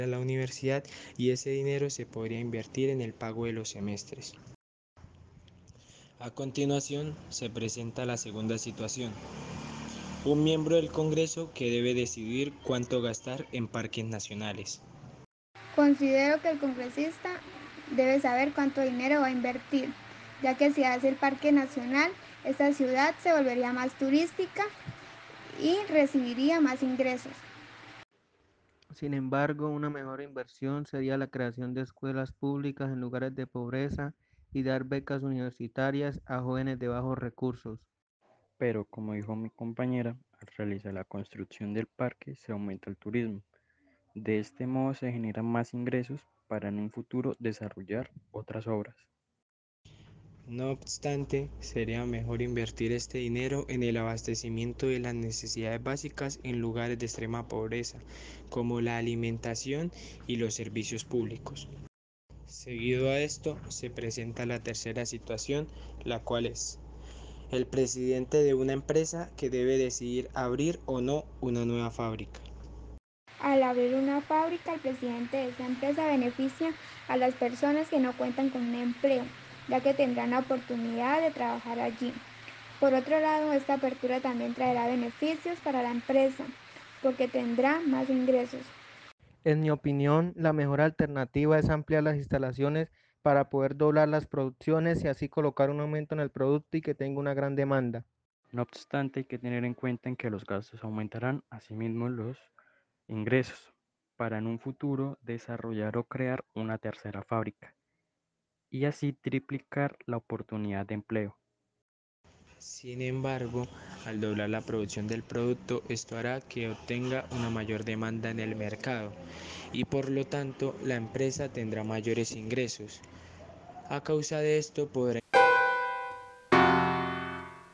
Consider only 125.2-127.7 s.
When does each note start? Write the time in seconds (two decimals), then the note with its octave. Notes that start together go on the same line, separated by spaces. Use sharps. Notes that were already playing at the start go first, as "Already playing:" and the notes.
125.34 B4 C5 G5
126.52 F2 C3 F#4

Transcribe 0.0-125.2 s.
a la universidad y ese dinero se podría invertir en el pago de los semestres. A continuación se presenta la segunda situación. Un miembro del Congreso que debe decidir cuánto gastar en parques nacionales. Considero que el congresista debe saber cuánto dinero va a invertir, ya que si hace el parque nacional, esta ciudad se volvería más turística y recibiría más ingresos. Sin embargo, una mejor inversión sería la creación de escuelas públicas en lugares de pobreza y dar becas universitarias a jóvenes de bajos recursos. Pero, como dijo mi compañera, al realizar la construcción del parque se aumenta el turismo. De este modo se generan más ingresos para en un futuro desarrollar otras obras. No obstante, sería mejor invertir este dinero en el abastecimiento de las necesidades básicas en lugares de extrema pobreza, como la alimentación y los servicios públicos. Seguido a esto, se presenta la tercera situación, la cual es el presidente de una empresa que debe decidir abrir o no una nueva fábrica. Al abrir una fábrica, el presidente de esa empresa beneficia a las personas que no cuentan con un empleo ya que tendrán la oportunidad de trabajar allí. Por otro lado, esta apertura también traerá beneficios para la empresa, porque tendrá más ingresos. En mi opinión, la mejor alternativa es ampliar las instalaciones para poder doblar las producciones y así colocar un aumento en el producto y que tenga una gran demanda. No obstante, hay que tener en cuenta en que los gastos aumentarán, asimismo los ingresos, para en un futuro desarrollar o crear una tercera fábrica y así triplicar la oportunidad de empleo. Sin embargo, al doblar la producción del producto, esto hará que obtenga una mayor demanda en el mercado y por lo tanto la empresa tendrá mayores ingresos. A causa de esto podrá